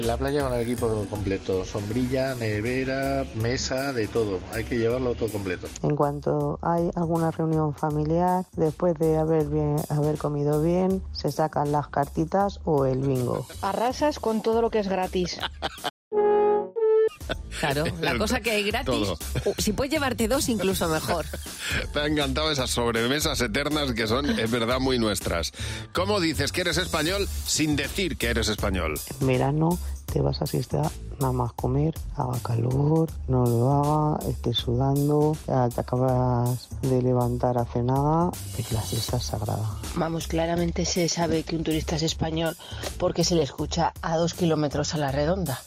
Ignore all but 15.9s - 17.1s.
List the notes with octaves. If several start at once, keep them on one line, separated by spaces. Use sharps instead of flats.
A#2 F#3 A#3 G#4
A4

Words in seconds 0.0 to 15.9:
En la playa con el equipo completo, sombrilla, nevera, mesa, de todo. Hay que llevarlo todo completo. En cuanto hay alguna reunión familiar, después de haber, bien, haber comido bien, se sacan las cartitas o el bingo. Arrasas con todo lo que es gratis.